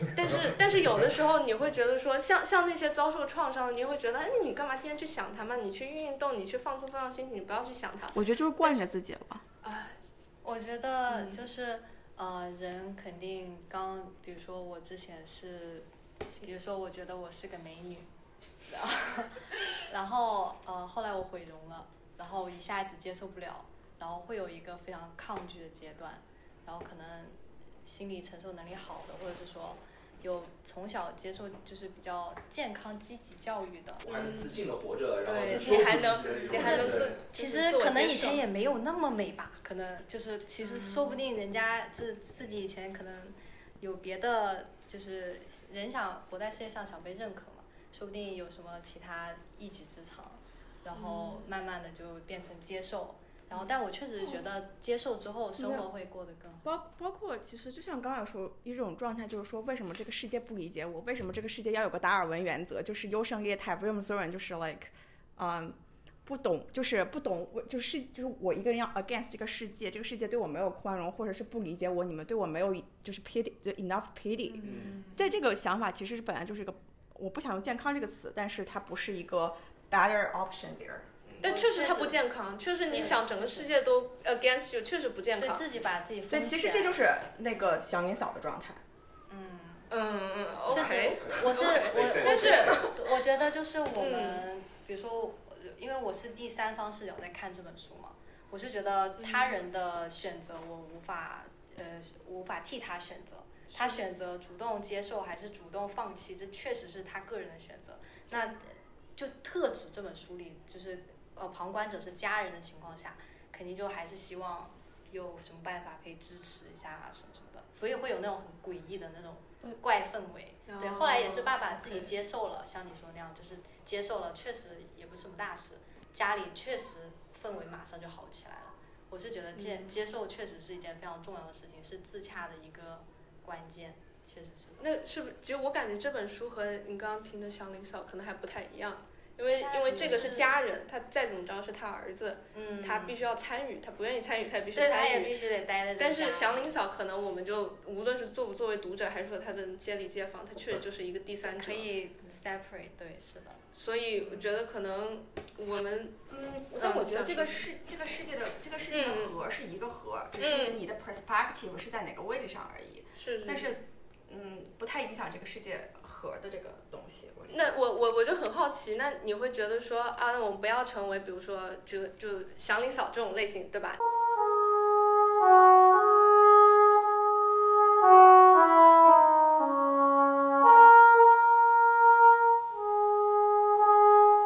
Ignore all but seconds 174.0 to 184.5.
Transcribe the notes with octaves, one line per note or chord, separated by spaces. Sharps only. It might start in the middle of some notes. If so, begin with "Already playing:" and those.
Already playing: A#4
G#4
F#4
G#4
G#4
F#4
E4
D#4
C#4
A#4
A#4
G#4
G#4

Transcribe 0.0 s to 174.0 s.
但是但是有的时候你会觉得说，像像那些遭受创伤的，你会觉得，哎，你干嘛天天去想他嘛？你去运动，你去放松放松心情，你不要去想他。我觉得就是惯着自己了。啊我觉得嗯就是、呃，人肯定刚，比如说我之前是，比如说我觉得我是个美女，然后然后呃后来我毁容了，然后一下子接受不了，然后会有一个非常抗拒的阶段，然后可能心理承受能力好的，或者是说有从小接受就是比较健康积极教育的，我还能自信的活着，然后对再说服你还能你还能自其实可能以前也没有那么美吧，可能就是其实说不定人家自自己以前可能有别的，就是人想活在世界上想被认可嘛，说不定有什么其他一技之长，然后慢慢的就变成接受，然后但我确实觉得接受之后生活会过得更好。包包括其实就像刚才说一种状态，就是说为什么这个世界不理解我？为什么这个世界要有个达尔文原则，就是优胜劣汰？为什么所有人就是 like，嗯，不懂，就是不懂，我就是就是我一个人要 against 这个世界，这个世界对我没有宽容，或者是不理解我，你们对我没有 就是 pity，就 enough pity。嗯在这个想法其实本来就是一个，我不想用健康这个词，但是它不是一个 better option there。但确实它不健康，确实你想整个世界都 against you，确实不健康。对自己把自己对，封起来。其实这就是那个祥林嫂的状态。嗯。嗯嗯确实，OK，我是我但是 我觉得就是我嗯们，比如说，因为我是第三方视角在看这本书嘛，我是觉得他人的选择我无法，呃，无法替他选择，他选择主动接受还是主动放弃，这确实是他个人的选择。那就特指这本书里，就是呃，旁观者是家人的情况下，肯定就还是希望有什么办法可以支持一下啊，什么什么的，所以会有那种很诡异的那种怪氛围。对，后来也是爸爸自己接受了，像你说那样，就是接受了，确实也不是什么大事，家里确实氛围马上就好起来了。我是觉得接接受确实是一件非常重要的事情，是自洽的一个关键，确实是。那是不是？其实我感觉这本书和你刚刚听的《祥林嫂》可能还不太一样，因为因为这个是家人，他再怎么着是他儿子，嗯，他必须要参与，他不愿意参与，他也必须对，他参与。也必须得待在这个但是祥林嫂可能我们就无论是作不作为读者，还是说他的街里街坊，他确实就是一个第三者可。以 separate，对，是的。所以我觉得可能 我们嗯，但我觉得这个世这个世界的这个世界的嗯核是一个核，只是你的 perspective 是在哪个位置上而已。是是但是，嗯，不太影响这个世界核的这个东西。我那我我我就很好奇，那你会觉得说啊，那我们不要成为比如说就就祥林嫂这种类型，对吧？